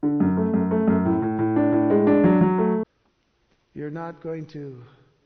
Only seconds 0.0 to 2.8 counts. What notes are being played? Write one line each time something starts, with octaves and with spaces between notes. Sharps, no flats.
D3
F#2
A3
F#2
A3
F#2
A2
A2
A2
D4
A2
G#3
D4
F#3
F#3
A3